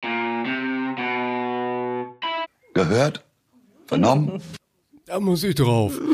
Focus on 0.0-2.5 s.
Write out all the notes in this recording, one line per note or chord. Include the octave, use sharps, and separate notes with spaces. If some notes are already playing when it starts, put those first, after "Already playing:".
A#2
C3
B2
E5 B5